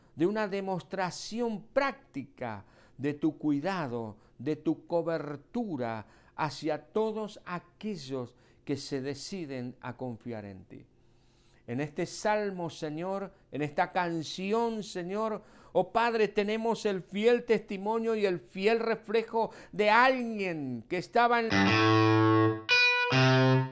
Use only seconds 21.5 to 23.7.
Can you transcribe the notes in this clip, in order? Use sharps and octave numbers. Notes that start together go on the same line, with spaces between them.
G2
A2
B4
C3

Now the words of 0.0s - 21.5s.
de una demostración práctica de tu cuidado, de tu cobertura hacia todos aquellos que se deciden a confiar en ti. En este salmo, Señor, en esta canción, Señor, oh Padre, tenemos el fiel testimonio y el fiel reflejo de alguien que estaba en